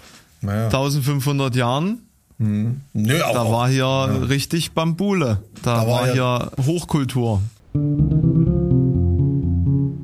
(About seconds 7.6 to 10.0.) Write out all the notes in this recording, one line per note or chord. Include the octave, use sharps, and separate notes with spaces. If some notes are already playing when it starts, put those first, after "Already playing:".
D3
C#2 D#3
D#3
C3 E3
E3
C#2 F3
C3
F2
C#3
F2
C#3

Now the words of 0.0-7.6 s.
naja. 1500 Jahren hm. Nö, da war hier ja. richtig Bambule. Da, da war, war hier Hochkultur.